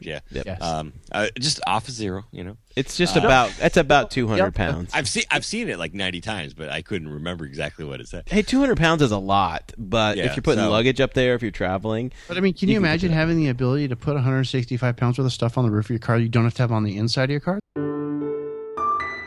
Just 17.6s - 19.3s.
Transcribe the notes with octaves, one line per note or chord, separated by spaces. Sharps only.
D3
A4
D6
B6